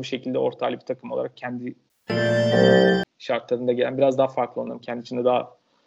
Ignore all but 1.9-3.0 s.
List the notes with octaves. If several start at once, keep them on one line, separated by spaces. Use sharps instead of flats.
A#2 F3 A3 D5 G6 A6
C2 F#3